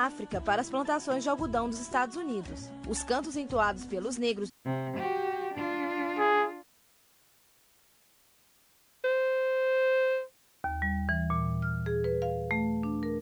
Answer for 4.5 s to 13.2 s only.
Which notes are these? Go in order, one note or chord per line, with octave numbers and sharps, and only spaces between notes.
C3
F#4 G4
D4 F4
G#4
C5
D#2
G3
E3
A#2
F6
G#4
B4
F5
A3
D4
A#4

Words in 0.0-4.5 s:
África para as plantações de algodão dos Estados Unidos. Os cantos entoados pelos negros